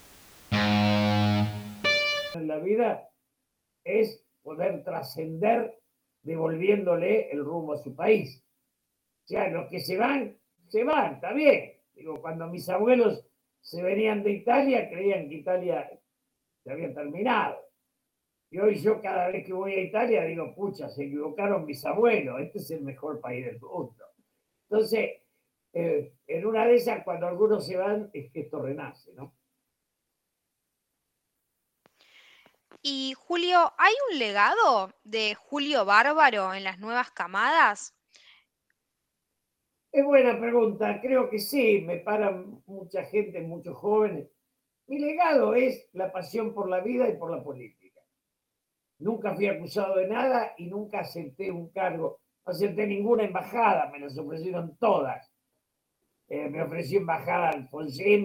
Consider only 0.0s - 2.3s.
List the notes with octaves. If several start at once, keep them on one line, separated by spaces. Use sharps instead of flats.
G#2
D5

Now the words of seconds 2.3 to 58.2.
en la vida es poder trascender devolviéndole el rumbo a su país. O sea, los que se van, se van, está bien. Digo, cuando mis abuelos se venían de Italia, creían que Italia se había terminado. Y hoy yo cada vez que voy a Italia digo, pucha, se equivocaron mis abuelos, este es el mejor país del mundo. Entonces, eh, en una de esas, cuando algunos se van, es que esto renace, ¿no? Y Julio, ¿hay un legado de Julio Bárbaro en las nuevas camadas? Es buena pregunta, creo que sí, me paran mucha gente, muchos jóvenes. Mi legado es la pasión por la vida y por la política. Nunca fui acusado de nada y nunca acepté un cargo no acepté ninguna embajada, me las ofrecieron todas. Eh, me ofreció embajada Alfonsín,